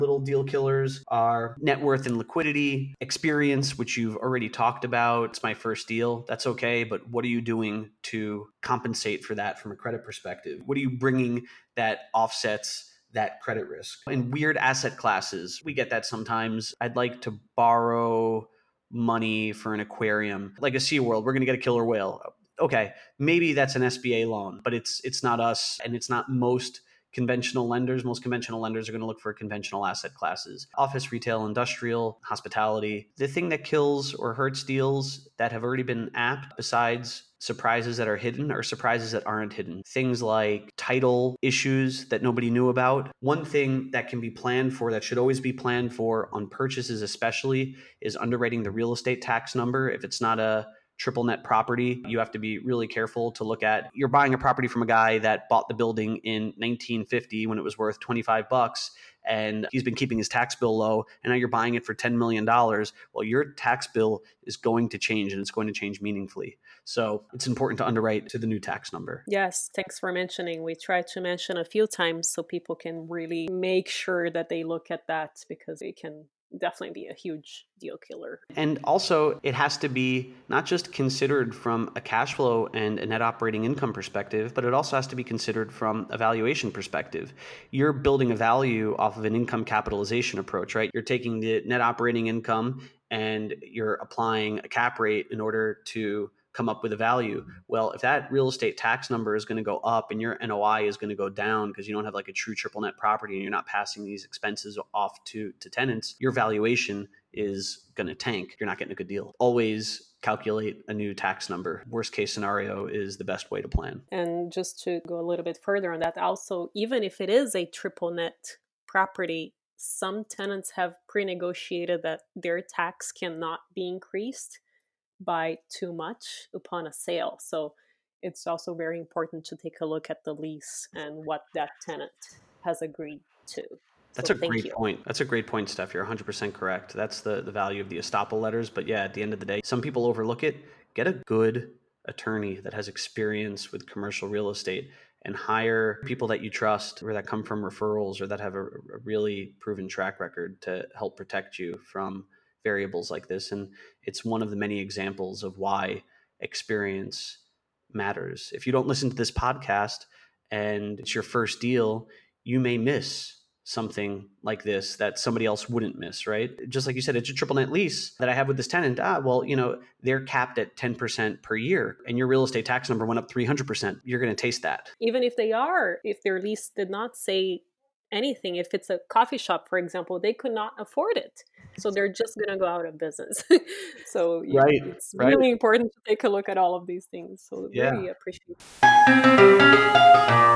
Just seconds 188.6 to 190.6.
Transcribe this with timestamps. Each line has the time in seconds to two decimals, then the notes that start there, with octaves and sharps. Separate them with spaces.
188.83 G#5
189.07 C4
189.24 C4
189.38 G3
189.60 C#4
189.73 G#4
189.95 F5
190.14 G#4
190.28 A#2